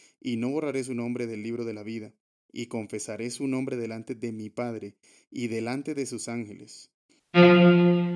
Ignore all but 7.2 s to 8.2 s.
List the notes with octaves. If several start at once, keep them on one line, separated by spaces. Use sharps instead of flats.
F3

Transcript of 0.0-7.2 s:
y no borraré su nombre del libro de la vida y confesaré su nombre delante de mi Padre y delante de sus ángeles.